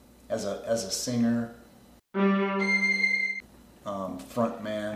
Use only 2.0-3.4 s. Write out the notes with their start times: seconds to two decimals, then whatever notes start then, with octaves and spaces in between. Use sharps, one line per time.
2.16 G3
2.61 C7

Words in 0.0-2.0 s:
As a as a singer,